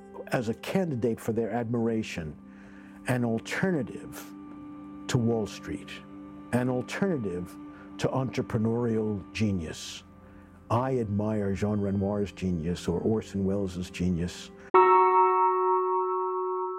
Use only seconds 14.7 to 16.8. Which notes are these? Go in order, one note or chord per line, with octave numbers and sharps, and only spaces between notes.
F#4 A#5 C#6 E6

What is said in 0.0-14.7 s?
as a candidate for their admiration an alternative to Wall Street, an alternative to entrepreneurial genius. I admire Jean Renoir's genius or Orson Welles' genius